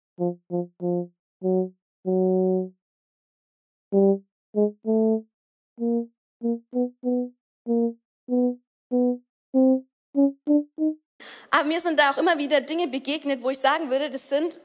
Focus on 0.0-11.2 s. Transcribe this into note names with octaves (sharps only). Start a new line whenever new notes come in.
F3
F3
F3
F#3
F#3
G3
G#3
A3
A#3
A#3
B3
B3
A#3
B3
B3
C4
C#4
D4
D#4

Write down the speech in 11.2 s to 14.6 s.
Aber mir sind da auch immer wieder Dinge begegnet, wo ich sagen würde, das sind